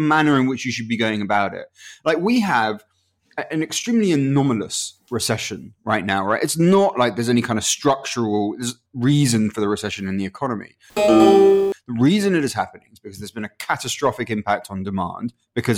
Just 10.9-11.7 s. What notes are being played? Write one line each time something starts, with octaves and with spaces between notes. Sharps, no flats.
G#3
A2
G3